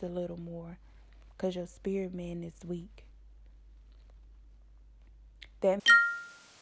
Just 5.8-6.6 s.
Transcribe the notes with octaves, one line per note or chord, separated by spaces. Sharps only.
F6 A#6 G7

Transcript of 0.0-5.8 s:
a little more because your spirit man is weak that